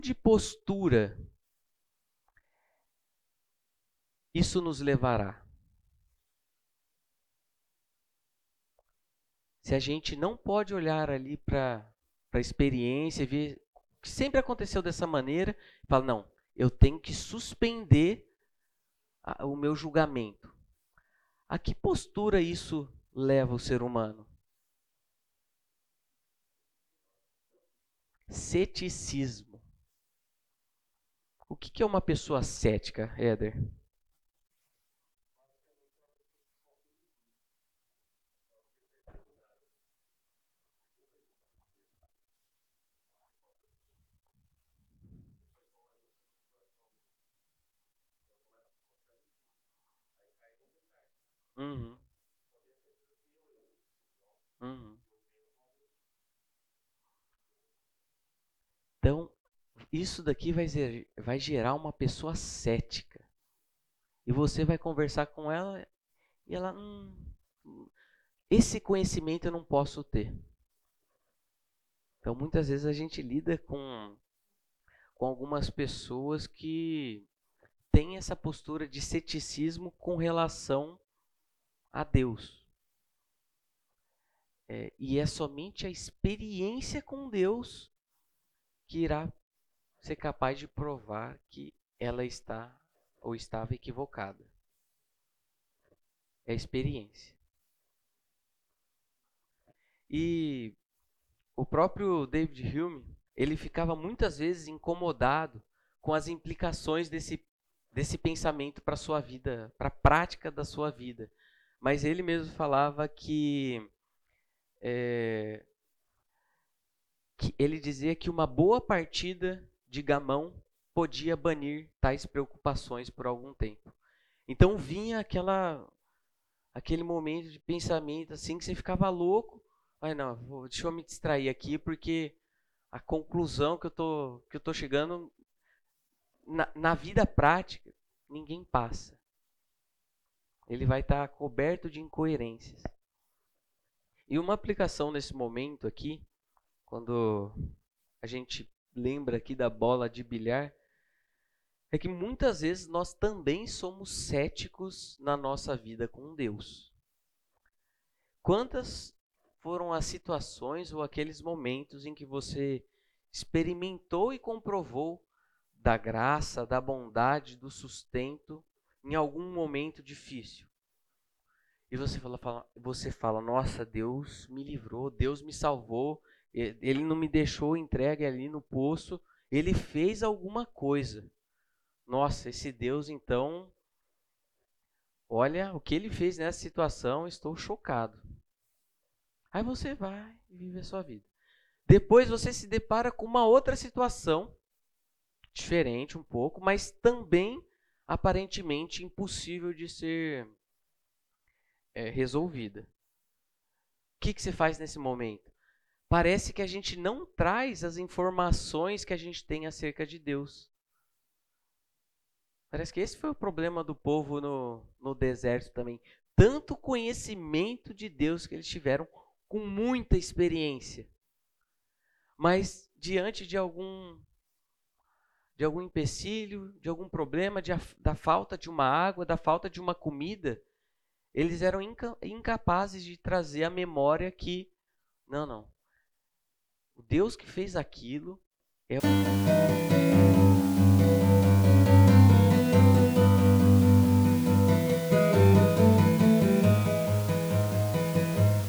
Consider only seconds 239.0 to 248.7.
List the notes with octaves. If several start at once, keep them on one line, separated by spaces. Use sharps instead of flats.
G2 D4
G2 D4
E3 D#4
E3 D4
E3 C#4
G2
G2
G2
G2
E3
G2
G2
G2 C#4
G2 C#4
G2 C4
E3 A#3
E3 B3
G2 C4
E3 B3
G2 B3
G2
G2
G2
G2
E3
G2
E3
E3
E3 G#3
G2 G3
E3 G#3
G2 A3
E3
E3 A3
E3 G3
G#2 G#3
E3
G#2
E3
G#2
G#2
E3
E3
G#2